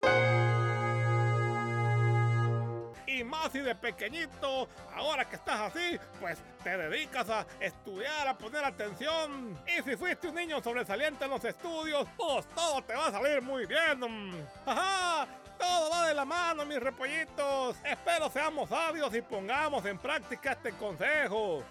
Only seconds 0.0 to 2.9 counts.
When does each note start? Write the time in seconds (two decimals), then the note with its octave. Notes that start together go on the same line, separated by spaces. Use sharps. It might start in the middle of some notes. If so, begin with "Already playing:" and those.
0.03 A#2 G#4 C5 F#5